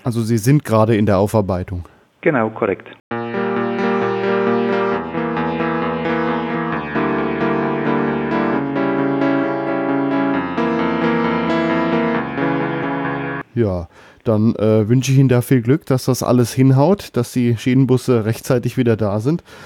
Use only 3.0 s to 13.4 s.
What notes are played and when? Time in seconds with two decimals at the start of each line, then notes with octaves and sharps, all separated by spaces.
3.11 A#2
3.34 G3 A#3
3.56 A#2
3.78 G3 A#3
4.01 A#2
4.23 G3 A#3
4.47 A#2
4.69 G3 A#3
4.92 E2
5.14 E3 A#3
5.36 E2
5.60 E3 A#3
5.82 E2
6.05 E3 A#3
6.27 E2
6.50 E3 A#3
6.72 D2
6.95 D3 G3 A#3 E4
7.18 D2
7.40 D3 G3 A#3 E4
7.62 D2
7.85 D3 G3 A#3 E4
8.08 D2
8.31 D3 G3 A#3 E4
8.53 C#3
8.76 G3 C#4 E4
8.98 C#3
9.21 G3 C#4 E4
9.43 C#3
9.67 G3 C#4 E4
9.89 C#3
10.11 G3 C#4 E4
10.34 F2
10.57 E3 A#3 E4
10.79 F2
11.01 E3 A#3 E4
11.24 F2
11.47 E3 A#3 E4
11.69 F2
11.92 E3 A#3 E4
12.14 C#2
12.37 C#3 E3
12.60 C#2
12.82 C#3 E3
13.05 C#2